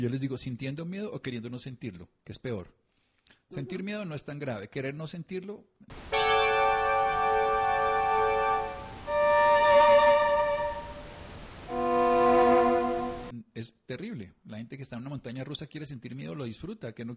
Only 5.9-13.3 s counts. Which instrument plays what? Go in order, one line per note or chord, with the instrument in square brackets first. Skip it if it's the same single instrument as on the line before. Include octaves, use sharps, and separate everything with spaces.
[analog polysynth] A4 C#5 F#5 G5 A5 D6
[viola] D5 A#5
[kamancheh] B3 F4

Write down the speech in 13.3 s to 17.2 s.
es terrible. La gente que está en una montaña rusa quiere sentir miedo, lo disfruta, que no